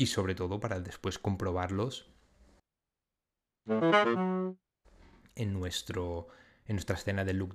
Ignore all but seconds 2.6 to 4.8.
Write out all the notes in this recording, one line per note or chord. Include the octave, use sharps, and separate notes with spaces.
A2
E3
G#3
A#2
F#3